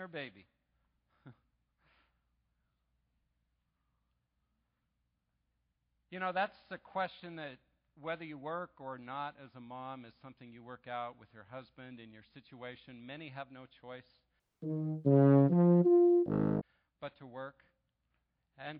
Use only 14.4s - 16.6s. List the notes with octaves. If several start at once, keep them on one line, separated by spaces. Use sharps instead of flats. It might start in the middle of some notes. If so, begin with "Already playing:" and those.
D#3
C#3
F3
F4
G#1